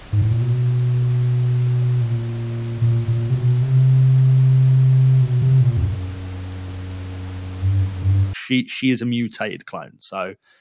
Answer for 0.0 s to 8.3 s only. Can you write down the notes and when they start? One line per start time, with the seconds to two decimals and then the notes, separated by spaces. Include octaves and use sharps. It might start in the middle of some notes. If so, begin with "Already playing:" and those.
0.13 G#2
0.22 A2
0.31 A#2
0.41 B2
2.01 A#2
2.82 A#2
3.08 A#2
3.30 C3
3.35 B2
3.62 C3
5.21 B2
5.42 C3
5.61 A#2
5.77 F2
5.82 F#2
7.62 G2
7.82 F#2
8.02 G2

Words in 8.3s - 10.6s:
She she is a mutated clone. So